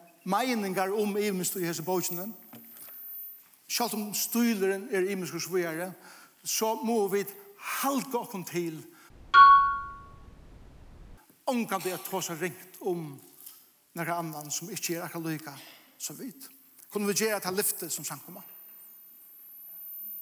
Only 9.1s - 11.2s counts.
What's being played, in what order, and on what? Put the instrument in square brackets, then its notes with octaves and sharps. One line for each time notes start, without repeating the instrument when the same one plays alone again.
[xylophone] C#6 F6 F#6